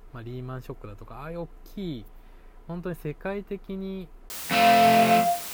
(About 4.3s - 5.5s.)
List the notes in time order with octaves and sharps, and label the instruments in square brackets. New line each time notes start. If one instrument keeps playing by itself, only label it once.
[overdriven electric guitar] F2 A3 [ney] F5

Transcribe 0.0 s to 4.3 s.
まあ、リーマンショックだとかああいう大きい本当に世界的に